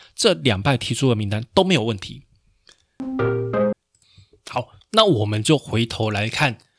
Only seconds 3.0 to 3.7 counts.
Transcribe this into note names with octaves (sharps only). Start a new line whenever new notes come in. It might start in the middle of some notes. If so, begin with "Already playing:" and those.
Already playing: C4
A#2 G4 A#4
G#3 G#4 C5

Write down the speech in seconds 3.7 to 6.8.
好，那我们就回头来看，